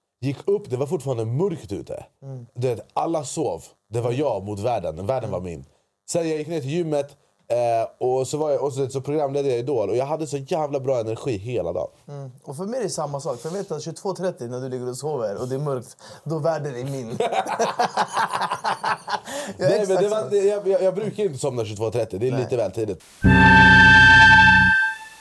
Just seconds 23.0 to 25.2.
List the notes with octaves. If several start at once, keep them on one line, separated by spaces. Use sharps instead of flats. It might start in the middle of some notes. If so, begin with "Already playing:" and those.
B1 F#2 C3 A5 G6